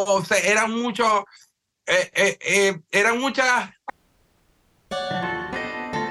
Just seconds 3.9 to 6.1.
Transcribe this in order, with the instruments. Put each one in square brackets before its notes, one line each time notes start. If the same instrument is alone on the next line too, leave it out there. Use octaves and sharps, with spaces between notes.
[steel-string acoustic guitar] C#5 D5 F#5
[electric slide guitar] D#3 F3
[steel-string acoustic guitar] D#2 [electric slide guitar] F4 F#4 A4
[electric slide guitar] B3 C5 D#5 [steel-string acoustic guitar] C4 D4 A4
[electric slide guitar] D3 A3 F4 [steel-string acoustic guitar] C4 A4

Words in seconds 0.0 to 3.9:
O sea, eran muchos. Eh, eh, eh, eran muchas